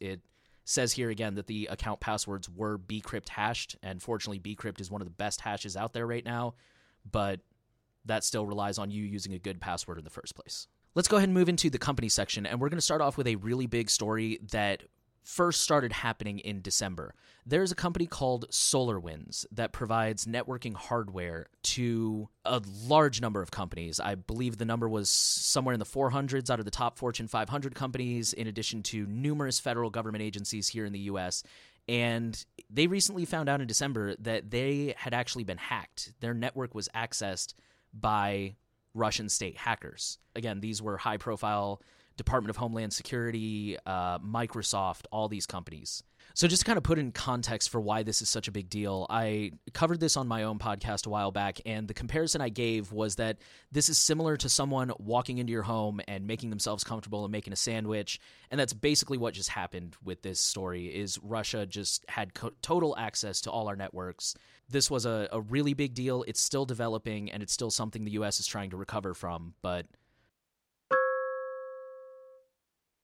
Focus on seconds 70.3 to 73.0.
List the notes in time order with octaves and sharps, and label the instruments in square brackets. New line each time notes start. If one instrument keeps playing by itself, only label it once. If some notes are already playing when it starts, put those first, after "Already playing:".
[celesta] C5 C#6 E6 G#6